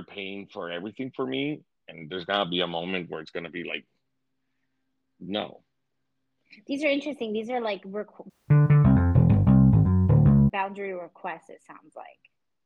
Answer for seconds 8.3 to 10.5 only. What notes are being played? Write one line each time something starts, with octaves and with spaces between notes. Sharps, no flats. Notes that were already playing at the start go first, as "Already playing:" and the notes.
D3
D3
C2
F2
E1
G1
C2
G#1
F#2
D1
C#2